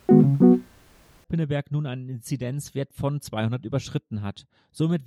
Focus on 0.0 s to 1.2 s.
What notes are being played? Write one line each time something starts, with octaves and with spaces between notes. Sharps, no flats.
D#3 G#3 B3 F#4
C#3
F#3 B3 F#4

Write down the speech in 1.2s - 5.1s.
Pinneberg nun einen Inzidenzwert von 200 überschritten hat. Somit